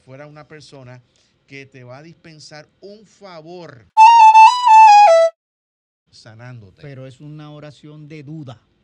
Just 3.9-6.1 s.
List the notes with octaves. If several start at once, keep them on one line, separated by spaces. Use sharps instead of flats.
A5
A#5
A5
A5
B5
A5
G#5
E5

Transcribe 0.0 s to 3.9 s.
fuera una persona que te va a dispensar un favor